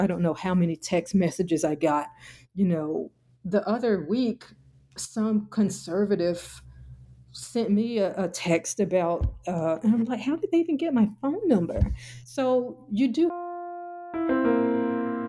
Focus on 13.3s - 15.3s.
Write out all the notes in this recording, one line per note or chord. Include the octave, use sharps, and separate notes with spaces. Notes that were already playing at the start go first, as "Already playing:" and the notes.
Already playing: F4
E4
C4
A#3